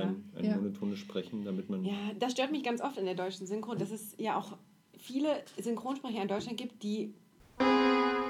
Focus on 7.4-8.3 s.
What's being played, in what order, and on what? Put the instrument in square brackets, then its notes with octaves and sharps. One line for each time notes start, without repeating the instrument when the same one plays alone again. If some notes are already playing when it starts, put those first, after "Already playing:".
[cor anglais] B3 [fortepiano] C4 [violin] G#4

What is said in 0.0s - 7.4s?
ein, ein Ja. monotones Sprechen, damit man. Ja, das stört mich ganz oft in der deutschen Synchro, dass es ja auch viele Synchronsprecher in Deutschland gibt, die